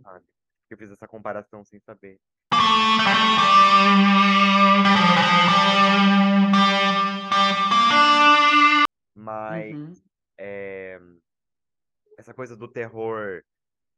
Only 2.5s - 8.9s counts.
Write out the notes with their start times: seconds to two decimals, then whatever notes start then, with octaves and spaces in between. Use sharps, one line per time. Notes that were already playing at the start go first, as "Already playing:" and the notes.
2.53 A#3
2.60 A3
2.99 A3
3.07 G3
3.14 A3
3.38 G3
4.85 G3
4.96 F3
5.17 E3
5.22 F3
5.48 G3
6.53 G3
7.32 G3
7.71 A#3
7.91 D4